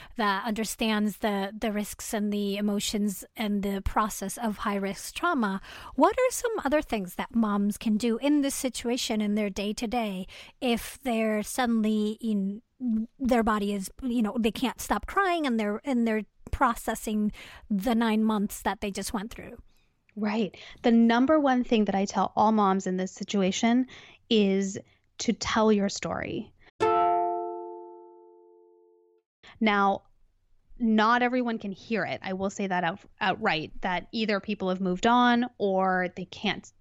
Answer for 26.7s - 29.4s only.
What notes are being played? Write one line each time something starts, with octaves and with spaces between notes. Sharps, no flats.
F4 A4